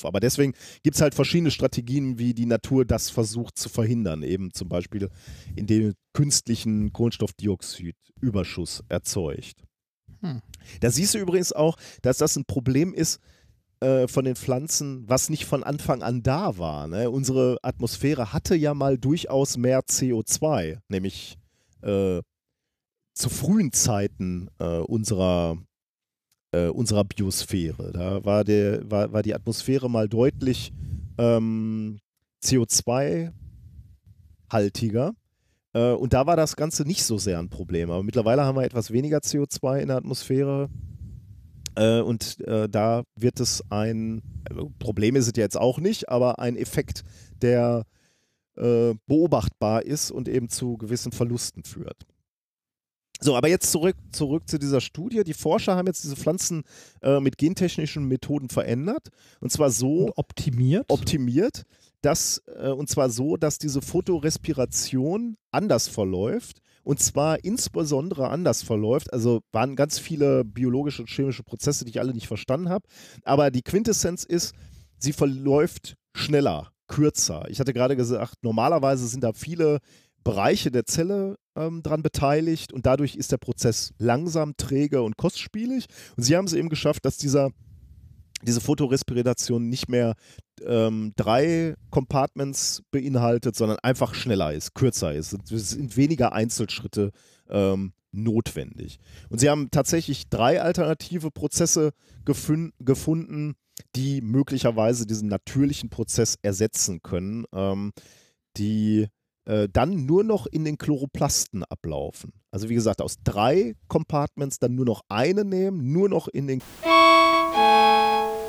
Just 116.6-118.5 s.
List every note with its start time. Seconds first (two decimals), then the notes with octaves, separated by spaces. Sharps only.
116.84 E4 C#6
117.54 A3 G#5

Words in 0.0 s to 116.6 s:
Aber deswegen gibt es halt verschiedene Strategien, wie die Natur das versucht zu verhindern. Eben zum Beispiel, indem künstlichen Kohlenstoffdioxidüberschuss erzeugt. Hm. Da siehst du übrigens auch, dass das ein Problem ist, äh, von den Pflanzen, was nicht von Anfang an da war. Ne? Unsere Atmosphäre hatte ja mal durchaus mehr CO2, nämlich äh, zu frühen Zeiten äh, unserer, äh, unserer Biosphäre. Da war, der, war, war die Atmosphäre mal deutlich ähm, CO2-haltiger. Äh, und da war das Ganze nicht so sehr ein Problem. Aber mittlerweile haben wir etwas weniger CO2 in der Atmosphäre. Äh, und äh, da wird es ein, Problem ist es jetzt auch nicht, aber ein Effekt, der beobachtbar ist und eben zu gewissen Verlusten führt. So, aber jetzt zurück, zurück zu dieser Studie. Die Forscher haben jetzt diese Pflanzen äh, mit gentechnischen Methoden verändert. Und zwar so. Und optimiert. Optimiert. Dass, äh, und zwar so, dass diese Photorespiration anders verläuft. Und zwar insbesondere anders verläuft. Also waren ganz viele biologische und chemische Prozesse, die ich alle nicht verstanden habe. Aber die Quintessenz ist, sie verläuft schneller, kürzer. Ich hatte gerade gesagt, normalerweise sind da viele Bereiche der Zelle ähm, dran beteiligt und dadurch ist der Prozess langsam, träge und kostspielig. Und sie haben es eben geschafft, dass dieser diese Fotorespiration nicht mehr ähm, drei Compartments beinhaltet, sondern einfach schneller ist, kürzer ist. Es sind weniger Einzelschritte ähm, notwendig. Und sie haben tatsächlich drei alternative Prozesse gefunden, die möglicherweise diesen natürlichen Prozess ersetzen können, ähm, die äh, dann nur noch in den Chloroplasten ablaufen. Also wie gesagt, aus drei Compartments dann nur noch eine nehmen, nur noch in den